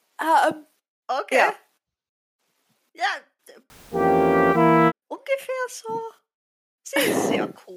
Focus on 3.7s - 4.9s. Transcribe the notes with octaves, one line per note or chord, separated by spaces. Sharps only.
F2 E3 A#3 C#4 G4
E3 A#3 E4